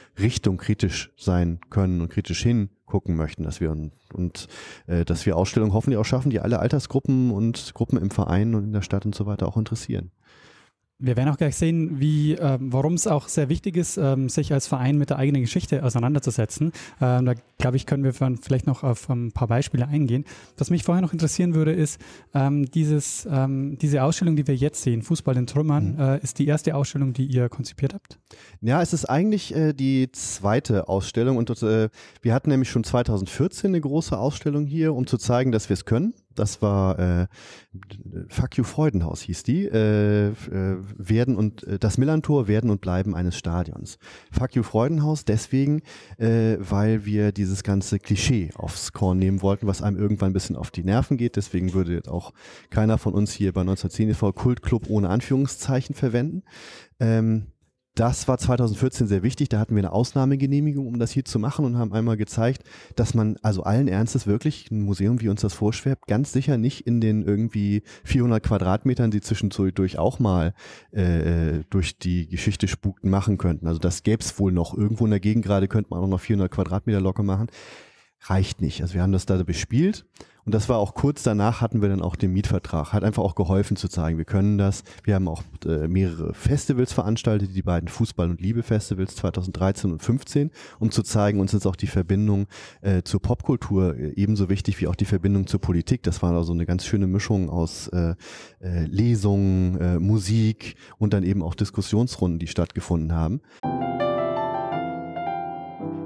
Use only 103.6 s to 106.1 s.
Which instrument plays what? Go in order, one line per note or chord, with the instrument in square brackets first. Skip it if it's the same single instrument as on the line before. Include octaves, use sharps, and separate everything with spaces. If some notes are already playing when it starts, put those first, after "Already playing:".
[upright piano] E2 C3 F3 G5
F5
D5
E5
A5
G5
F2 E3 F5
F5
G5
G2 E3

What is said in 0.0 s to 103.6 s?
Richtung kritisch sein können und kritisch hingucken möchten, dass wir und, und äh, dass wir Ausstellungen hoffentlich auch schaffen, die alle Altersgruppen und Gruppen im Verein und in der Stadt und so weiter auch interessieren. Wir werden auch gleich sehen, wie, äh, warum es auch sehr wichtig ist, ähm, sich als Verein mit der eigenen Geschichte auseinanderzusetzen. Ähm, da glaube ich, können wir vielleicht noch auf ein paar Beispiele eingehen. Was mich vorher noch interessieren würde, ist ähm, dieses, ähm, diese Ausstellung, die wir jetzt sehen, Fußball in Trümmern, mhm. äh, ist die erste Ausstellung, die ihr konzipiert habt? Ja, es ist eigentlich äh, die zweite Ausstellung und äh, wir hatten nämlich schon 2014 eine große Ausstellung hier, um zu zeigen, dass wir es können. Das war äh, Fuck You Freudenhaus hieß die. Äh, äh, werden und äh, das Millantor werden und bleiben eines Stadions. Fuck You Freudenhaus deswegen, äh, weil wir dieses ganze Klischee aufs Korn nehmen wollten, was einem irgendwann ein bisschen auf die Nerven geht. Deswegen würde jetzt auch keiner von uns hier bei 1910 e.V. Kultclub ohne Anführungszeichen verwenden. Ähm, das war 2014 sehr wichtig. Da hatten wir eine Ausnahmegenehmigung, um das hier zu machen und haben einmal gezeigt, dass man also allen Ernstes wirklich ein Museum, wie uns das vorschwebt, ganz sicher nicht in den irgendwie 400 Quadratmetern, die zwischendurch auch mal äh, durch die Geschichte spukten, machen könnten. Also das gäbe es wohl noch. Irgendwo in der Gegend gerade könnte man auch noch 400 Quadratmeter locker machen. Reicht nicht. Also wir haben das da bespielt Und das war auch kurz danach hatten wir dann auch den Mietvertrag. Hat einfach auch geholfen zu zeigen, wir können das. Wir haben auch äh, mehrere Festivals veranstaltet, die beiden Fußball- und Liebe-Festivals 2013 und 15, um zu zeigen, uns ist auch die Verbindung äh, zur Popkultur äh, ebenso wichtig wie auch die Verbindung zur Politik. Das war also eine ganz schöne Mischung aus äh, äh, Lesungen, äh, Musik und dann eben auch Diskussionsrunden, die stattgefunden haben.